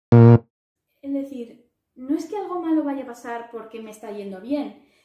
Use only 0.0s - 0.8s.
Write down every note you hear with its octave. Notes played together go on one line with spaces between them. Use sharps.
A#2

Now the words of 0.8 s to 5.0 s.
es decir, no es que algo malo vaya a pasar porque me está yendo bien,